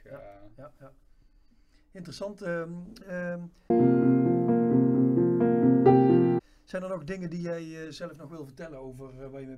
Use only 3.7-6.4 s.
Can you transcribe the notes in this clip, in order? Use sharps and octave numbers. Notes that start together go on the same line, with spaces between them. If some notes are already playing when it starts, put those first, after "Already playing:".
Already playing: F3 A#3 F4
C3
C3
F3
A#3
C3
C3
F3
A#3
C3
C3 G4
F3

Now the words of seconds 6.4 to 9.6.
zijn er nog dingen die jij eh, zelf nog wil vertellen over waar je mee